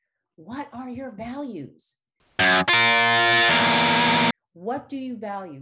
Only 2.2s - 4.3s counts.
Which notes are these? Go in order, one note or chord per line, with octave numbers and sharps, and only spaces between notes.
F#2
F4 A#4
E2 A#3